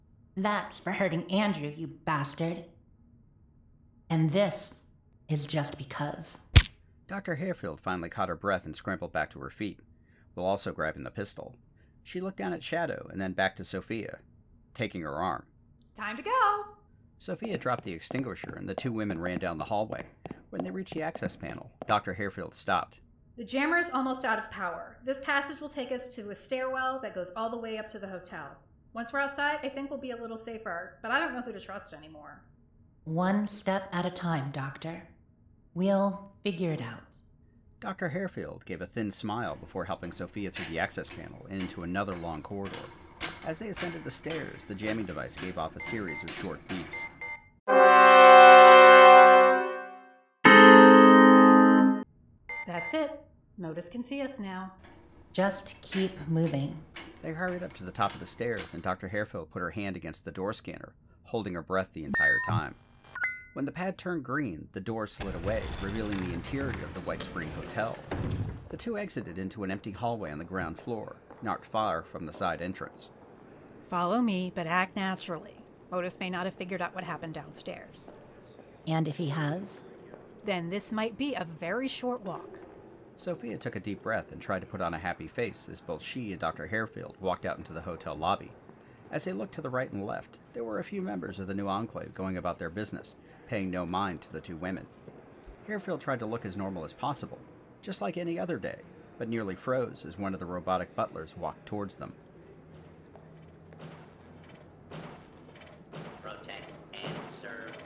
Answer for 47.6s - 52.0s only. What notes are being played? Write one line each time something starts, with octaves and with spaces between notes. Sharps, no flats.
G3 C4 F#4 C5 F#5
G#3 C4 D#4 A4